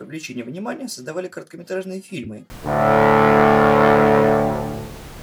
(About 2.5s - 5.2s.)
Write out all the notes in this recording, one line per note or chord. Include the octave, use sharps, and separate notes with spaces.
D2 A2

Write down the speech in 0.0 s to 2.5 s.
привлечения внимания создавали короткометражные фильмы,